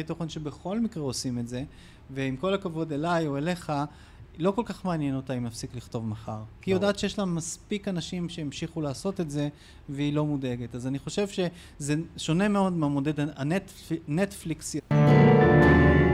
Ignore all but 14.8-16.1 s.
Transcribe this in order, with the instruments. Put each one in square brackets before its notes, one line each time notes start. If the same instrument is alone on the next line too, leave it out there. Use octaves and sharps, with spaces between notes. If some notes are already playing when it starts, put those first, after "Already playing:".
[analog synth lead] D3 [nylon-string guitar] A3
[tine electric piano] A#2 F#3 G#3 [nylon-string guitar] B3 G#4 A#4
[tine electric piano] D#2 F4 A6
[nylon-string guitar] F2 C#3 F#3